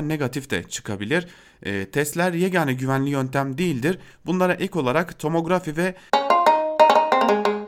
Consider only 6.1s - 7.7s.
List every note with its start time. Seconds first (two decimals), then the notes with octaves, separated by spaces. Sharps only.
6.13 C#4
6.30 F4
6.46 D#4
6.80 D#4
6.90 C#4
6.95 D#4
7.12 C4
7.21 A#3
7.29 G#3
7.45 G#3